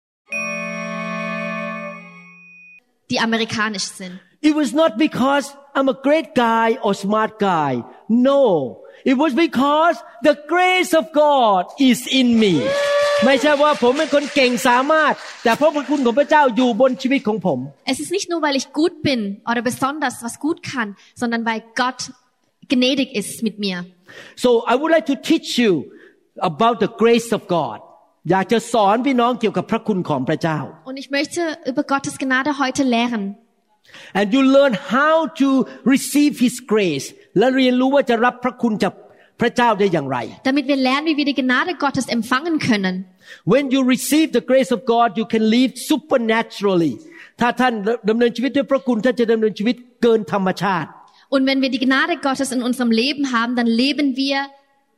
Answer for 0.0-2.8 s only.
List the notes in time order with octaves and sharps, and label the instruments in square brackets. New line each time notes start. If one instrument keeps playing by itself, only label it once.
[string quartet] F3 G#4 C#6 [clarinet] A3 [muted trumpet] D5 [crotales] D#7